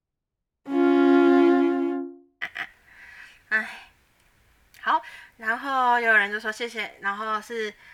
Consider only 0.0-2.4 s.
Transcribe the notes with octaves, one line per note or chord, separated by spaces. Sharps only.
C#4 F4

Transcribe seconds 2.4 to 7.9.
唉。好，然后有人就说谢谢，然后是